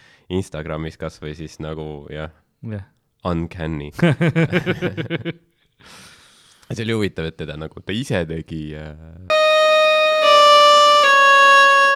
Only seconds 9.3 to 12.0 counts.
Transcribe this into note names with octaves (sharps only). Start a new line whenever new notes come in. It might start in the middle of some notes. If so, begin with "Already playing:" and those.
Already playing: D#5
D5
C#5